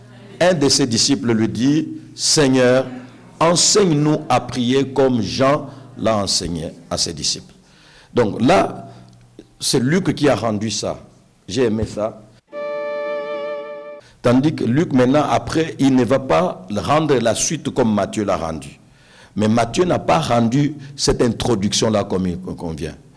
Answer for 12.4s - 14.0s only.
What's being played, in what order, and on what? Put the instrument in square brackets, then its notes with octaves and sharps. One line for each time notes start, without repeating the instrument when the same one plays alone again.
[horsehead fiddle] A4 D5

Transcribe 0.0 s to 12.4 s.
Un de ses disciples lui dit, Seigneur, enseigne-nous à prier comme Jean l'a enseigné à ses disciples. Donc là, c'est Luc qui a rendu ça. J'ai aimé ça.